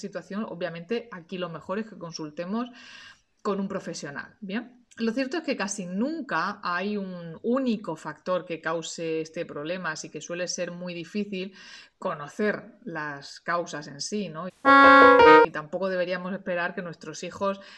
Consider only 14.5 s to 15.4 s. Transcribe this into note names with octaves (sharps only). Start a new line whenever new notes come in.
C#4 C5
C5
B4
A#4
D#4